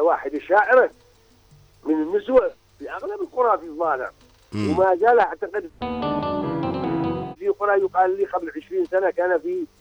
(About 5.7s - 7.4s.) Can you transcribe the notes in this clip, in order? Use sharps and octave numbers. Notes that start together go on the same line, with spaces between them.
D#2 B3
D#3 G#3 D4
F#2 D4
C#3 E3
F#2 C4
C4
C#3 E3 B3
F#2 B3